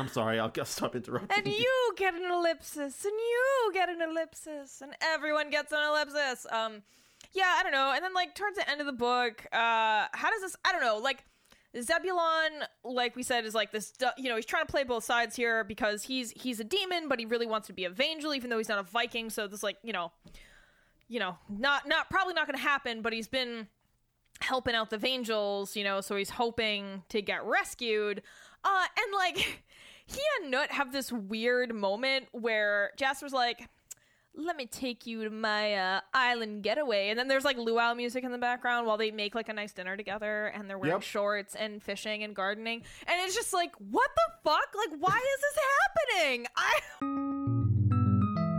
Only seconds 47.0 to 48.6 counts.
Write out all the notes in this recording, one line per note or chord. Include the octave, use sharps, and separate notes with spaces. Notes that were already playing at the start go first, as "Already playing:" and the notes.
C#4 D#6
C#4
C#4
A#2
G2
G2
B3 E6
G3
G#3 D#6
E3 E5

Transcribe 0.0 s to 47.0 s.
I'm sorry. I'll I'll stop interrupting. and you get an ellipsis, and you get an ellipsis, and everyone gets an ellipsis. Um, yeah, I don't know. And then like towards the end of the book, uh, how does this? I don't know. Like Zebulon, like we said, is like this. You know, he's trying to play both sides here because he's he's a demon, but he really wants to be a Vangel, even though he's not a Viking. So this like you know, you know, not not probably not going to happen. But he's been helping out the Vangels, you know, so he's hoping to get rescued. Uh, and like, he and Cnut have this weird moment where Jasper's like, let me take you to my uh, island getaway. And then there's like luau music in the background while they make like a nice dinner together and they're wearing Yep. shorts and fishing and gardening. And it's just like, what the fuck? Like, why is this happening? I,